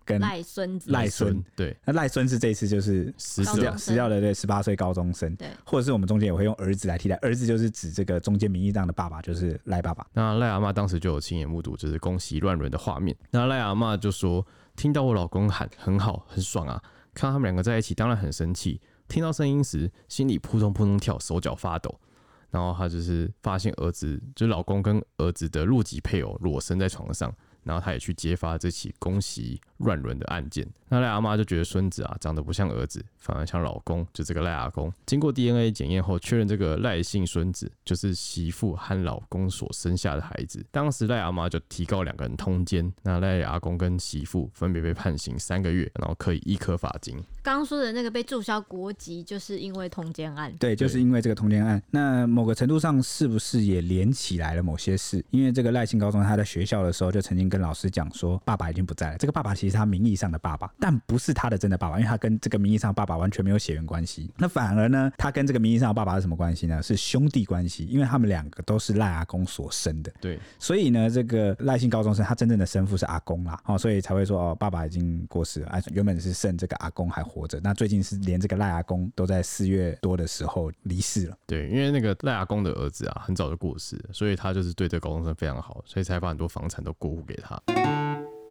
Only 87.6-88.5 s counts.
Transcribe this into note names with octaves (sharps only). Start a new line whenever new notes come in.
F4
F#4
D3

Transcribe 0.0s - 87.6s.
跟赖孙子，赖孙。对，那赖孙是这一次就是死掉死掉的对十八岁高中生，对，或者是我们中间也会用儿子来替代，儿子就是指这个中间名义上的爸爸，就是赖爸爸。那赖阿妈当时就有亲眼目睹就是恭喜乱伦的画面，那赖阿妈就说听到我老公喊很好很爽啊，看到他们两个在一起当然很生气，听到声音时心里扑通扑通跳，手脚发抖，然后他就是发现儿子就是老公跟儿子的陆籍配偶裸身在床上。然后他也去揭发这起宫媳乱伦的案件。那赖阿妈就觉得孙子啊长得不像儿子，反而像老公，就这个赖阿公。经过 DNA 检验后，确认这个赖姓孙子就是媳妇和老公所生下的孩子。当时赖阿妈就提告两个人通奸。那赖阿公跟媳妇分别被判刑三个月，然后可以易科罚金。刚刚说的那个被注销国籍，就是因为通奸案。对，就是因为这个通奸案。那某个程度上是不是也连起来了某些事？因为这个赖姓高中他在学校的时候就曾经。跟老师讲说，爸爸已经不在了。这个爸爸其实他名义上的爸爸，但不是他的真的爸爸，因为他跟这个名义上的爸爸完全没有血缘关系。那反而呢，他跟这个名义上的爸爸是什么关系呢？是兄弟关系，因为他们两个都是赖阿公所生的。对，所以呢，这个赖姓高中生他真正的生父是阿公啦，哦，所以才会说哦，爸爸已经过世了，哎，原本是剩这个阿公还活着。那最近是连这个赖阿公都在四月多的时候离世了。对，因为那个赖阿公的儿子啊，很早就过世了，所以他就是对这个高中生非常好，所以才把很多房产都过户给他。